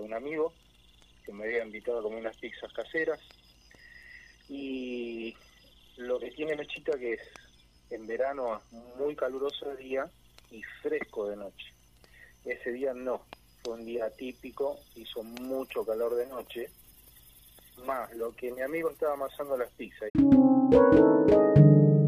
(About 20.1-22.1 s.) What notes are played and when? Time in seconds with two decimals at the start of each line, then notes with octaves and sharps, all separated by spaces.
20.15 C#4 D#4
20.32 C4
20.72 A#4 B4 C#5
20.92 D#4 E4 A4
21.28 G#4 D#5
21.56 D3 E3 G3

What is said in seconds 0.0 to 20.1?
un amigo que me había invitado a comer unas pizzas caseras y lo que tiene Mechita que es en verano muy caluroso de día y fresco de noche. Ese día no, fue un día típico, hizo mucho calor de noche, más lo que mi amigo estaba amasando las pizzas